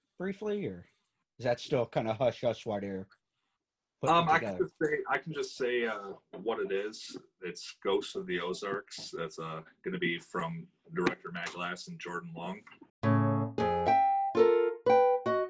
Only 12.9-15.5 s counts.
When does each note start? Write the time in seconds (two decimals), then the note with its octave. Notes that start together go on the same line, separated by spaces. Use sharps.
13.03 A2 C#3
13.58 F2 G#4
13.87 E5 G5
14.35 F4 A4 A#4
14.86 B4 G5
15.26 F#4 D#5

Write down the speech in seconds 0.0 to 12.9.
briefly, or is that still kind of hush hush while they're Um, I can just say I can just say uh, what it is. It's Ghosts of the Ozarks. That's uh, going to be from director Matt Glass and Jordan Long.